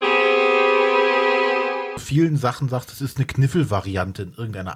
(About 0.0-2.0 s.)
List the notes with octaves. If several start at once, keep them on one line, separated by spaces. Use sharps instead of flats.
B3 C4 G4 G#4